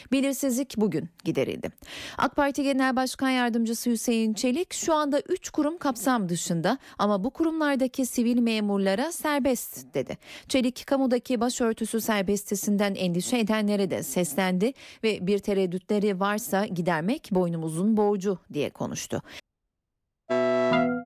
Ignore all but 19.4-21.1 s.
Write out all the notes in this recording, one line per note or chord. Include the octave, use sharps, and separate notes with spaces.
B2 E5
A1 B3 F5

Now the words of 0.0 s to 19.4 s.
Belirsizlik bugün giderildi. AK Parti Genel Başkan Yardımcısı Hüseyin Çelik şu anda 3 kurum kapsam dışında ama bu kurumlardaki sivil memurlara serbest dedi. Çelik kamudaki başörtüsü serbestisinden endişe edenlere de seslendi ve bir tereddütleri varsa gidermek boynumuzun borcu diye konuştu.